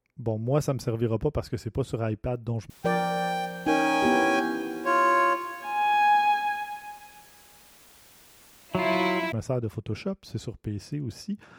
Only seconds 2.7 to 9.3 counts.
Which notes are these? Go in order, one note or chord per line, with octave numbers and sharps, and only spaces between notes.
F3 A#4 D5 G5
C#4 D#4 A#4 G5 G#5
B3 E4 G4
F4 C#5
G#5
F#3 E4 F4